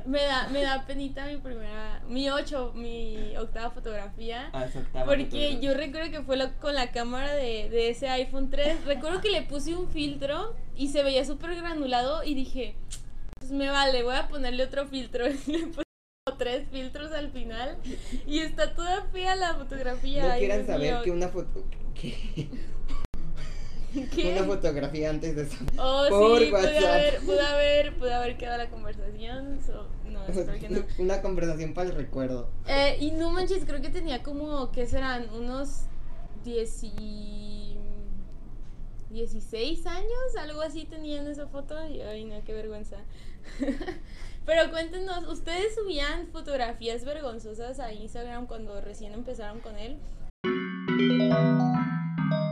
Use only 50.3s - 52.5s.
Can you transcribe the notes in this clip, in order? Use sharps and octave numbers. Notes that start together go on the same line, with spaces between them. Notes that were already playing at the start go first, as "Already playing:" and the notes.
F#3 A3 C4 F#4
E3 B3 F#4
G4
B4
D#5
D#3 F#3 B3 E5
F#5
E3 A3 C4
D#3 G3 C4
D#5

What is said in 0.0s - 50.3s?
Me da, me da penita mi primera, mi ocho, mi octava fotografía. A su octava Porque fotografía. yo recuerdo que fue la- con la cámara de, de ese iPhone 3. Recuerdo que le puse un filtro y se veía súper granulado y dije, pues me vale, voy a ponerle otro filtro. Le puse como tres filtros al final y está toda fea la fotografía. No ay, quieran saber mío. que una foto. que ¿Qué? una fotografía antes de eso. Oh, por sí, pude WhatsApp. haber, pude haber, pude haber quedado la conversación. so- no, espero que no. Una conversación para el recuerdo. Eh, y no manches, creo que tenía como, ¿qué serán? Unos 10 y... 16 años, algo así tenía en esa foto. Y ay, no, qué vergüenza. Pero cuéntenos, ¿ustedes subían fotografías vergonzosas a Instagram cuando recién empezaron con él?